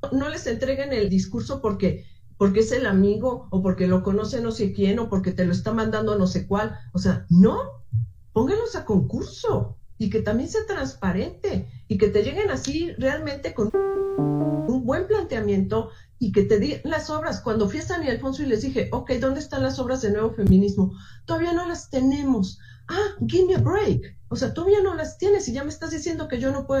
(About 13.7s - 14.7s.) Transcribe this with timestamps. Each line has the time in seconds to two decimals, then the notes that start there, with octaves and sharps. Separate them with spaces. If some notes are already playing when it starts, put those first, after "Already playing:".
13.74 G4
13.95 G4
14.18 D3
14.40 D#4